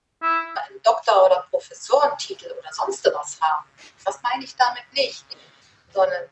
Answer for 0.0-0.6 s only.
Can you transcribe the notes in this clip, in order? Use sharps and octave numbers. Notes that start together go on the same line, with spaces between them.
E4